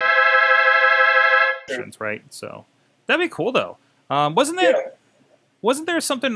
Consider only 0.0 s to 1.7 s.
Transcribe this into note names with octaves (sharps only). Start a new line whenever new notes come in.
C5 E5 G#5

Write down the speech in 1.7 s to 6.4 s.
permissions, right? So that'd be cool though. Um, wasn't there yeah. Wasn't there something?